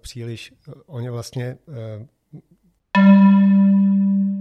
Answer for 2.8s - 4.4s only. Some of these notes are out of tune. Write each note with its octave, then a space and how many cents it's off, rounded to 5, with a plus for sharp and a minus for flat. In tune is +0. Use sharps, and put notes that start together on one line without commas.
G3 +5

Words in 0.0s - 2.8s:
příliš, eh, oni vlastně eh,